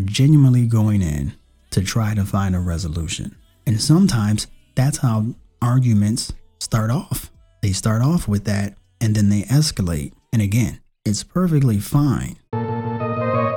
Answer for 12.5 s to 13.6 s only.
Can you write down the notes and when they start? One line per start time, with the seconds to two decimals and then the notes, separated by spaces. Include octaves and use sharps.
12.53 A#2 A4
12.68 A#2
12.84 A#2
13.00 A#2 D#5
13.17 A#2 C5
13.33 A#2 C#5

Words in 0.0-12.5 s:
genuinely going in to try to find a resolution. And sometimes that's how arguments start off. They start off with that and then they escalate. And again, it's perfectly fine